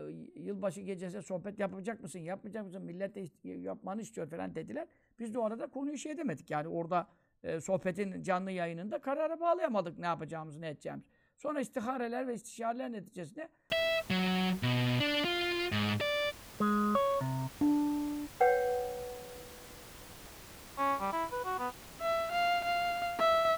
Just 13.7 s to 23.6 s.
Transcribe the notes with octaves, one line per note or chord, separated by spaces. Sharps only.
E5
F#3
B2
D4
F4
G#2
D5
G#3
C#5
C3
D4
B4 C#5 F#5 G5
C#4
G3
E4
B4
F#4
B3
E5
F5
F5
E5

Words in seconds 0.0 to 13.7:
yılbaşı gecesi sohbet yapacak mısın, yapmayacak mısın? Millet de yapmanı istiyor falan dediler. Biz de o arada konuyu şey edemedik. Yani orada e, sohbetin canlı yayınında karara bağlayamadık ne yapacağımızı, ne edeceğimizi. Sonra istihareler ve istişareler neticesinde